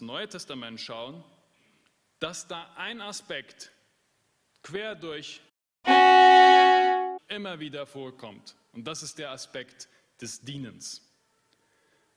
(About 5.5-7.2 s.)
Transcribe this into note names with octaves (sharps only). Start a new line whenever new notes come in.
C#4 F#4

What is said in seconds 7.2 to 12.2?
immer wieder vorkommt. Und das ist der Aspekt des Dienens.